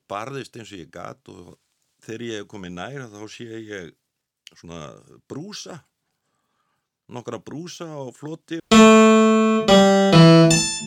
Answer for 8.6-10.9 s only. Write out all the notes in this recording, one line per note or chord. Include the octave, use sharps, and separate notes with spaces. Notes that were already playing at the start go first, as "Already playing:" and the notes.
A3
G3
E3
A5